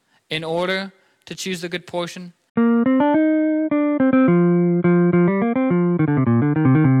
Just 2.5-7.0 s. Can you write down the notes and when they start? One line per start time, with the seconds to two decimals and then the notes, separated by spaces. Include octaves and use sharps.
2.57 A#3
2.86 C4
3.00 D4
3.14 D#4
3.71 D4
4.00 C4
4.13 C4
4.28 F3
4.84 F3
5.13 F3
5.28 G3
5.42 A#3
5.56 C4
5.70 F3
5.99 D#3
6.08 D3
6.17 C3
6.27 A#2
6.42 D3
6.56 D#3
6.65 C3
6.75 D#3
6.84 C3